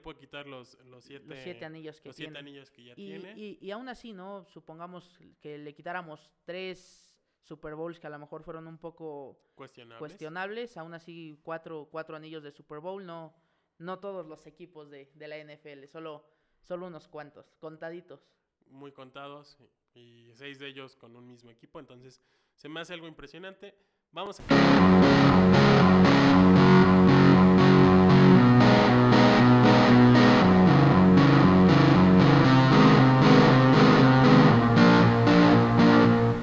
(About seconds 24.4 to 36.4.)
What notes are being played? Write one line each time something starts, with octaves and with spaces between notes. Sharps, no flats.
C#3 F3 G#3 C#4
F#2
C#3 F3 G#3 C#4
F#2
C#3 F3 G#3 C#4
F#2
C#3 F3 G#3 C#4
F#2
C#3 F#3
F#2
C#3 F#3
F#2
C#3 F#3
F#2
C#3 F#3
B2
G#3 B3 D#4
B2
G#3 B3 D#4
B2
G#3 B3 D#4
B2
G#3 B3 D#4
F#2
C#3 E3
F#2
C#3 E3
F#2
C#3 E3
F#2
C#3 E3
C3
D#3 G#3 B3
C3
D#3 G#3 B3
C3
D#3 G#3 B3
C3
D#3 G#3 B3
A#2
F3 A#3 D4
A#2
F3 A#3 D4
A#2
F3 A#3 D4
A#2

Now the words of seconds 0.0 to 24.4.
puede quitar los, los siete, Los siete anillos que los siete tiene. anillos que ya Y, tiene. y, y aún así, ¿no? Supongamos que le quitáramos tres Super Bowls que a lo mejor fueron un poco cuestionables. cuestionables, aún así cuatro, cuatro anillos de Super Bowl, no, no todos los equipos de, de la NFL, solo, solo unos cuantos, contaditos. muy contados y seis de ellos con un mismo equipo. Entonces, se me hace algo impresionante. Vamos